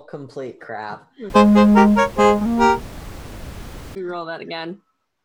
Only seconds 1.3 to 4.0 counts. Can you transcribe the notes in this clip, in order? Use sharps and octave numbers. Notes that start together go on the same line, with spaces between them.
G#3 G#4 C5
G#4 C5
G4 A#4
A#4 C#5
G#3 G#4 C5
G#3
A#3
G4 A#4